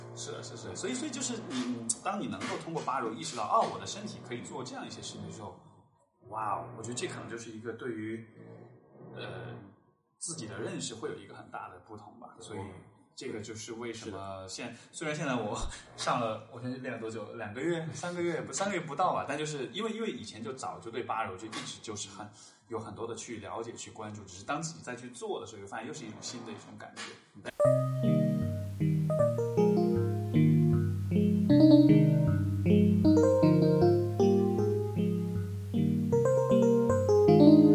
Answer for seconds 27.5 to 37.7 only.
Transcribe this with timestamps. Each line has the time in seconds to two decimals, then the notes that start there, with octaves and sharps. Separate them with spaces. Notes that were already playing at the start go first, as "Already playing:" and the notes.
27.60 D5
27.65 C3 D#5
28.03 D#3 G3 A#3
28.42 G2
28.80 D#3 G3
29.10 D#5
29.19 A#2 D5
29.38 A#4
29.57 F3 G#3 G#4
29.77 F4
29.96 G#2
30.34 D#3 A#3
30.73 G2
31.11 F3 G#3
31.50 C3 D4
31.60 D#4
31.71 D4
31.89 D#3 G#3
32.27 G2
32.66 F3 G#3
33.04 G2 D#4
33.17 A#4
33.23 C5
33.43 D3 F3 D#4
33.62 D#4
33.81 G#2 F4
34.19 G3 A#3 G4
34.58 G#2 G#4
34.96 F3 G#3
35.35 G2
35.74 D#3 G3 A#3
36.12 C3 A#4
36.25 C5
36.37 A#4
36.50 G3 A#3 C5
36.62 A#4
36.89 G2 C5
37.09 G#4
37.28 D#3 G#3 F4
37.40 D4
37.47 D#4